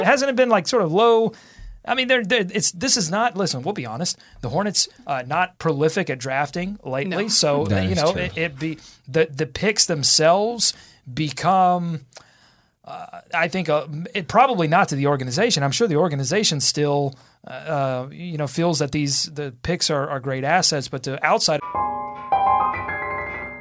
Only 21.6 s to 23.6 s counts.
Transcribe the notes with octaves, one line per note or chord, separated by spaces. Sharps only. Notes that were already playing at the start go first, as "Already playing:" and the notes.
Already playing: B5 D6
G#5 C6
G5 B5
G#5 C6
C6 D#6
B6 D7
G#6 C7
B6
C7
B6
C7
B6
C7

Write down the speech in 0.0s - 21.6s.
hasn't it been like sort of low. I mean, they're, they're, it's this is not. Listen, we'll be honest. The Hornets uh, not prolific at drafting lately, no. so you know it, it, be the the picks themselves become uh, I think uh, it probably not to the organization. I'm sure the organization still, uh, you know, feels that these the picks are, are great assets, but to outside